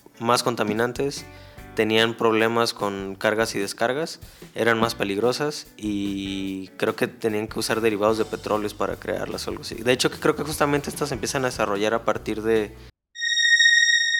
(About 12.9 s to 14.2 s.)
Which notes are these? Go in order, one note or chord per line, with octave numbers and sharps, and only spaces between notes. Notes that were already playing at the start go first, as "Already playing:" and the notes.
A#6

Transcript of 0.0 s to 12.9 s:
más contaminantes, tenían problemas con cargas y descargas, eran más peligrosas y creo que tenían que usar derivados de petróleos para crearlas o algo así. De hecho, que creo que justamente estas se empiezan a desarrollar a partir de,